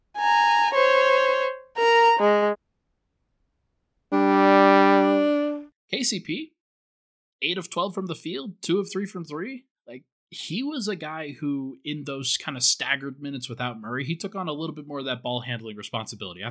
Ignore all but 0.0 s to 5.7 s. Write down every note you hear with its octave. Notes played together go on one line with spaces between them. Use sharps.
G#5 A#5
C5 C#5
A#4 A#5
G#3
G3 D4